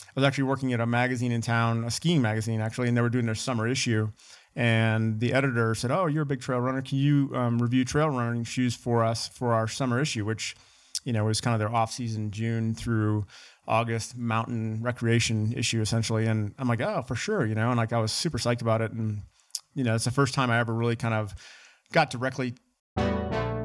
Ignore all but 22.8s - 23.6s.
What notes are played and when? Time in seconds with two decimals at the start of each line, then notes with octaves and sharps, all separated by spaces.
22.96 E2 A2 G3 B3 F#4
23.30 A#1 D3 A3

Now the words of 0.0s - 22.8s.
I was actually working at a magazine in town, a skiing magazine actually, and they were doing their summer issue. And the editor said, "Oh, you're a big trail runner. Can you um, review trail running shoes for us for our summer issue?" Which, you know, was kind of their off season, June through August mountain recreation issue essentially. And I'm like, "Oh, for sure," you know. And like I was super psyched about it. And you know, it's the first time I ever really kind of got directly